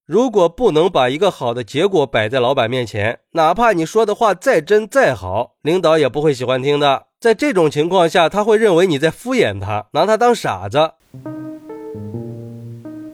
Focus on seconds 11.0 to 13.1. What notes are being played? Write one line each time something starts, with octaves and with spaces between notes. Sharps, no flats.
C3
D#4
A4
G#2
A#2
D#4